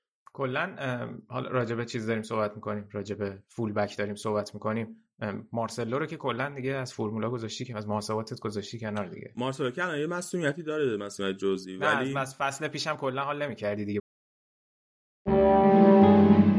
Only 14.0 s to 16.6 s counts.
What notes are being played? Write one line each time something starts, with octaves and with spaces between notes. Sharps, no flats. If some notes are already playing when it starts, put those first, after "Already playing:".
D2 G3
E3 F#3 G#3 A3
G2 G#4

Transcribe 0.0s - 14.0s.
کلا حالا راجع به چیز داریم صحبت می‌کنیم راجع به فول بک داریم صحبت می‌کنیم. مارسلو رو که کلا دیگه از فرمولا گذاشتی که از محاسباتت گذاشتی کنار دیگه. مارسلو که یه مسئولیتی داره مسئولیت جزئی ولی از فصل پیشم کلا حال نمی‌کردی دیگه